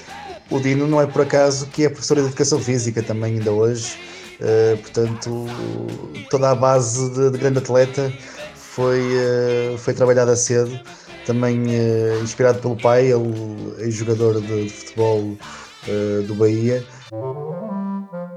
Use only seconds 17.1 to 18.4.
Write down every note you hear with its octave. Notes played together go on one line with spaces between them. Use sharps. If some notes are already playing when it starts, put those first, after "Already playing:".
A2
C3
D3
D#3
F3
A3
G3
F3